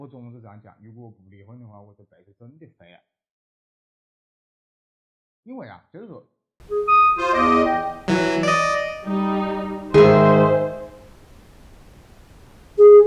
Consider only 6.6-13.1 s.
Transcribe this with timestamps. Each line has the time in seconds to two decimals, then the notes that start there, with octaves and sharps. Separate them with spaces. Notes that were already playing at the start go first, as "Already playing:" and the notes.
6.70 G#4
6.88 D#6
7.18 F4 F#4 C5
7.33 E2 D#5 D6
7.65 G5
8.08 E3 F#3
8.43 D5 D#5
9.04 G3 D#4
9.94 G#2 D#3 G#4 C5 E5
12.78 G#4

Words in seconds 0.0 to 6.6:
我总是这样讲，如果我不离婚的话，我这辈子真的废了。因为啊，就是说，